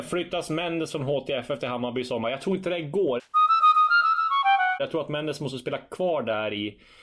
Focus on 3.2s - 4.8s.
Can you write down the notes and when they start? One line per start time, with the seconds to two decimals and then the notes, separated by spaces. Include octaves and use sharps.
3.34 D#6
3.48 E6
3.62 D#6
3.75 D#6
3.90 F6
4.03 E6
4.17 E6
4.30 C#6
4.44 G5
4.58 F#5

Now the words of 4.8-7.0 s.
Jag tror att Mendes måste spela kvar där i,